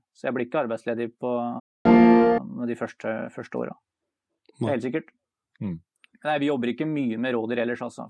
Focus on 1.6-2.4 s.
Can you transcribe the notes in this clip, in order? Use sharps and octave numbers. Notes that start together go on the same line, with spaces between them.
F3 A#3 F4